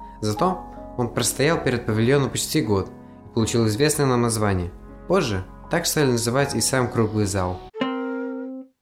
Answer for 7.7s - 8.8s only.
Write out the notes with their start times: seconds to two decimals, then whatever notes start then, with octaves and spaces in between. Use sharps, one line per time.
7.74 A4
7.81 C4 A#4